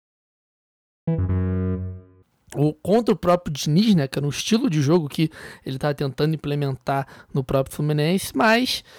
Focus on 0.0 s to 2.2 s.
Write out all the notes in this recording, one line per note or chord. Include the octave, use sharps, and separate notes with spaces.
E3
F#2
F#2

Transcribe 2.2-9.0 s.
o, contra o próprio Diniz, né, que era um estilo de jogo que ele estava tentando implementar no próprio Fluminense, mas